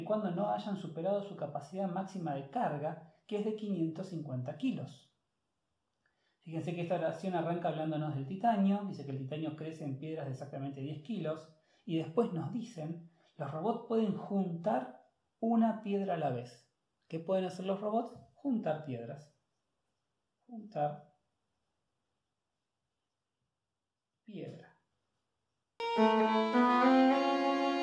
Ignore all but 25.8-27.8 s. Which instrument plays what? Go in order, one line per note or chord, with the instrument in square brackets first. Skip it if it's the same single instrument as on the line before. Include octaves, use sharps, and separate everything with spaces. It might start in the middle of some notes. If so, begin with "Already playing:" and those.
Already playing: [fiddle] A#4
[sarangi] A3
[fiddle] E4
[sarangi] B3
[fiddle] F4
[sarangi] C4
[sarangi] C#4 [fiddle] F4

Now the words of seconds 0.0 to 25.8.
cuando no hayan superado su capacidad máxima de carga, que es de 550 kilos. Fíjense que esta oración arranca hablándonos del titanio, dice que el titanio crece en piedras de exactamente 10 kilos, y después nos dicen, los robots pueden juntar una piedra a la vez. ¿Qué pueden hacer los robots? Juntar piedras. Juntar piedra.